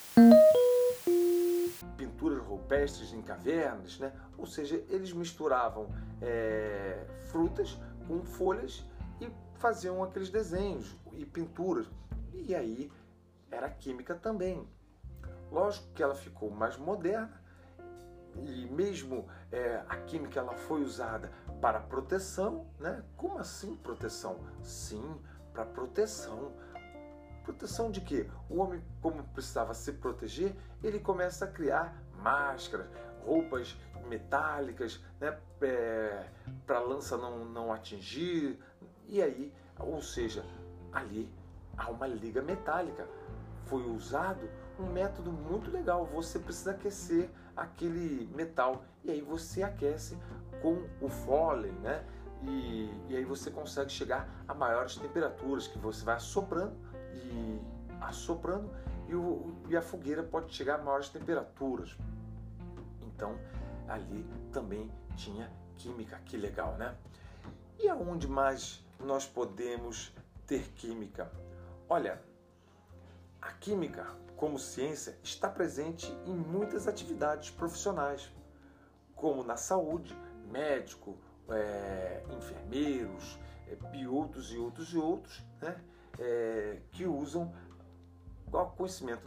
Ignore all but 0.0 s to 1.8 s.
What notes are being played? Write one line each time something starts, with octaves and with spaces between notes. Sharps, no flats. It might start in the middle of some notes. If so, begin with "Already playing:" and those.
A#3
D#5
B4
F4